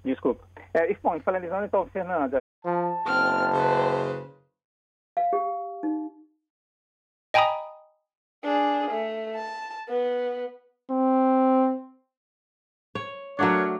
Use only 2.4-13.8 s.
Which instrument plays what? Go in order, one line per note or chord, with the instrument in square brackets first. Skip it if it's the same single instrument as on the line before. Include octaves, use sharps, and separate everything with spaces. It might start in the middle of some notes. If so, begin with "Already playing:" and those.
[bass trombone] F3 [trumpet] A5
[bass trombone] F#1 [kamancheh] C4 F6
[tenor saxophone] C#3 [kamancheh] B4 C5
[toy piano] F5
G4
D#4
[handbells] D#5 G5 G#5 A#5 B5 D#6
[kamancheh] D4 G#4
A3
A5
B3
[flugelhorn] C4
[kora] C#5
[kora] F#3 A3 D4 [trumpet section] A#4 C#5 F#5